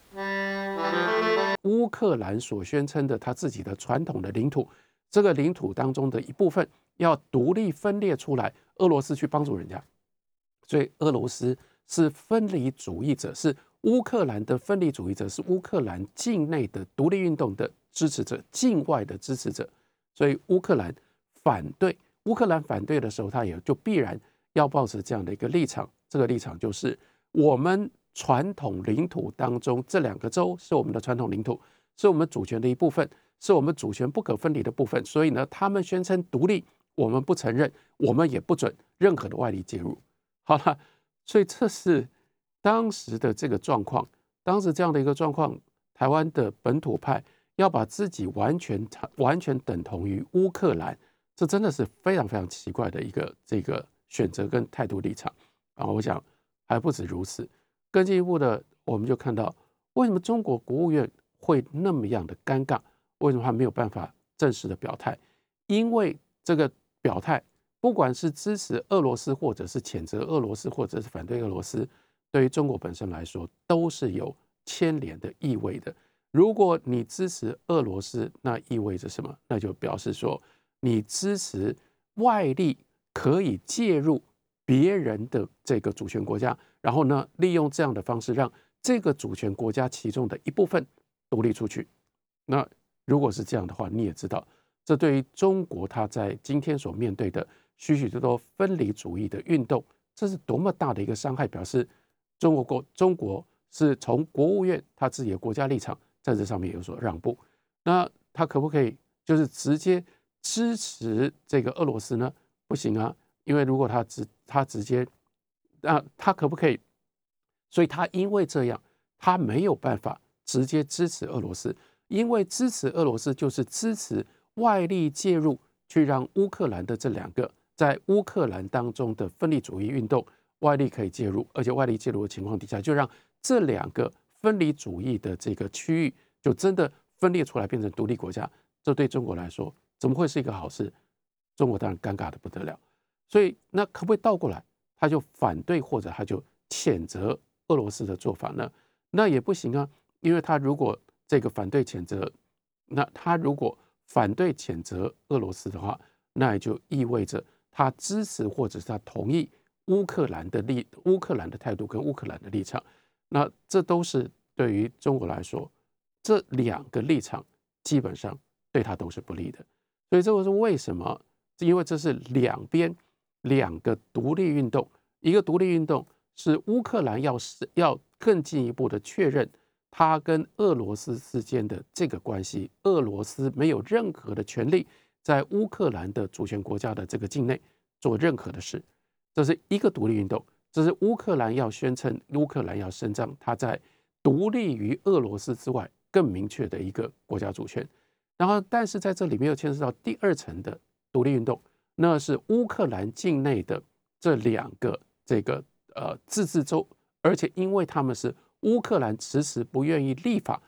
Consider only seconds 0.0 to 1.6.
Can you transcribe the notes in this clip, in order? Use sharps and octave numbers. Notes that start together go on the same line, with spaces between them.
G3
E3
G3
F3
A3
A3
G3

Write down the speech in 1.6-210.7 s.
乌克兰所宣称的他自己的传统的领土，这个领土当中的一部分要独立分裂出来，俄罗斯去帮助人家。所以俄罗斯是分离主义者，是乌克兰的分离主义者，是乌克兰境内的独立运动的支持者，境外的支持者。所以乌克兰反对。乌克兰反对的时候，他也就必然要保持这样的一个立场。这个立场就是我们传统领土当中这两个州是我们的传统领土，是我们主权的一部分，是我们主权不可分离的部分。所以呢，他们宣称独立，我们不承认，我们也不准任何的外力介入。好了，所以这是当时的这个状况。当时这样的一个状况，台湾的本土派要把自己完全完全等同于乌克兰。这真的是非常非常奇怪的一个这个选择跟态度立场啊！我想还不止如此，更进一步的，我们就看到为什么中国国务院会那么样的尴尬？为什么他没有办法正式的表态？因为这个表态，不管是支持俄罗斯，或者是谴责俄罗斯，或者是反对俄罗斯，对于中国本身来说，都是有牵连的意味的。如果你支持俄罗斯，那意味着什么？那就表示说。你支持外力可以介入别人的这个主权国家，然后呢，利用这样的方式让这个主权国家其中的一部分独立出去。那如果是这样的话，你也知道，这对于中国它在今天所面对的许许多多分离主义的运动，这是多么大的一个伤害。表示中国国中国是从国务院他自己的国家立场在这上面有所让步。那他可不可以就是直接？支持这个俄罗斯呢？不行啊，因为如果他直他直接那他可不可以？所以他因为这样，他没有办法直接支持俄罗斯，因为支持俄罗斯就是支持外力介入，去让乌克兰的这两个在乌克兰当中的分离主义运动外力可以介入，而且外力介入的情况底下，就让这两个分离主义的这个区域就真的分裂出来，变成独立国家。这对中国来说，怎么会是一个好事？中国当然尴尬的不得了。所以，那可不可以倒过来？他就反对或者他就谴责俄罗斯的做法呢？那也不行啊，因为他如果这个反对谴责，那他如果反对谴责俄罗斯的话，那也就意味着他支持或者是他同意乌克兰的立乌克兰的态度跟乌克兰的立场。那这都是对于中国来说，这两个立场基本上对他都是不利的。所以这个是为什么？因为这是两边。两个独立运动，一个独立运动是乌克兰要是要更进一步的确认他跟俄罗斯之间的这个关系，俄罗斯没有任何的权利在乌克兰的主权国家的这个境内做任何的事，这是一个独立运动，这是乌克兰要宣称乌克兰要伸张他在独立于俄罗斯之外更明确的一个国家主权，然后但是在这里面又牵涉到第二层的独立运动。那是乌克兰境内的这两个这个呃自治州，而且因为他们是乌克兰迟迟不愿意立法，